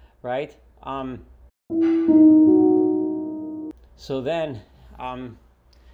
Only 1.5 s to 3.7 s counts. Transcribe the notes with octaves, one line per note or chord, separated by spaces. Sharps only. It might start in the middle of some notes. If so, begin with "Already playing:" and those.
E4
D#4
F#4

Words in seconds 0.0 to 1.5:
right? Um,